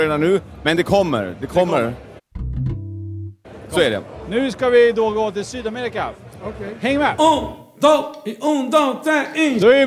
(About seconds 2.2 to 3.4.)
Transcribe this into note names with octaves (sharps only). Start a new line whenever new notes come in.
B1 D#3
C3 B3
G2 E4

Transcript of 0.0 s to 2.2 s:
redan nu. Men det kommer, det kommer.